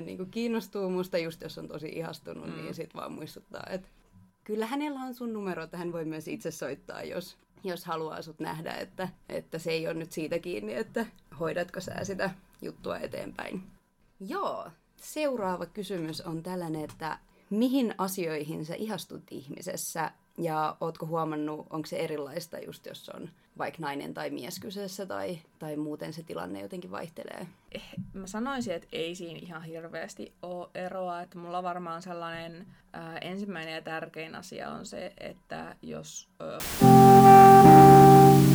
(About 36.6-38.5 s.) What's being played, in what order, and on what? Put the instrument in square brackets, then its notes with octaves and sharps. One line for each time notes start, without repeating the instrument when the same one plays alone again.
[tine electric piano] C3 F3 A3 C4 [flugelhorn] G4
[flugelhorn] G4
[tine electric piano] C#3 F#3 B3 D#4 [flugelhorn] G4